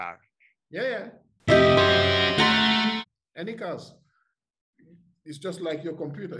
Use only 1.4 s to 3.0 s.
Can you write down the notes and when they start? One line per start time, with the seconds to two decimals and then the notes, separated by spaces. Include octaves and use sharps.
1.48 F2 C3 G4 D#5 E5
1.77 C#4 F#4 C5
2.38 A3 F#5 A#5 C6